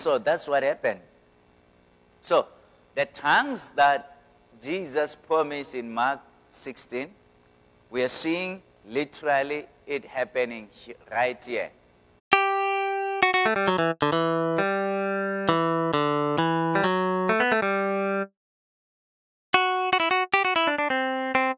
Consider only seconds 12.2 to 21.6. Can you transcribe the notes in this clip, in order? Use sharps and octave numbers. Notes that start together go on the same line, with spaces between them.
G4
F#4
F#4
A3
G3
F#3
E3
D3
E3
G3
E3
D3
E3
G3
F#3
A3
B3
A3
G3
F#4
F#4
E4
F#4
G4
F#4
E4
D4
D4
C4
C4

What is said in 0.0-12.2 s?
so that's what happened. So the tongues that Jesus promised in Mark 16, we are seeing literally it happening right here.